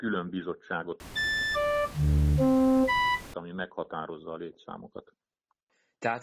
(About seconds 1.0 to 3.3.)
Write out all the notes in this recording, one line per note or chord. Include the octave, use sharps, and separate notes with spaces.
A6
D5
D2
C4
B5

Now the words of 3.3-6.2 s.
ami meghatározza a létszámokat. Tehát,